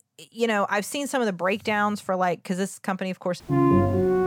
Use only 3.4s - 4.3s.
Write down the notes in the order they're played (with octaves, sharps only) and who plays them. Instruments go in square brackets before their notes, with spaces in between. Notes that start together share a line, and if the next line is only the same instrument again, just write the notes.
[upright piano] C#3 [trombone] F4
[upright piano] G1
[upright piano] F#3 [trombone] F#4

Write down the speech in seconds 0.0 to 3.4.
you know i've seen some of the breakdowns for like because this company of course